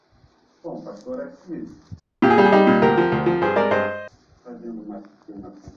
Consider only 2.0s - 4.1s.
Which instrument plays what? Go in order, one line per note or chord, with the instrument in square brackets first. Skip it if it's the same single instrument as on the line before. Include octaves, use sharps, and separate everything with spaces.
[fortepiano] A#2 G4
G#4
G3 G4
G#4
G3 D#4 G4
A#2
D2 G4 A#4
F3
D2
F3
G2 G#4 C5
G#3 A#4 D5
G2 C5 D#5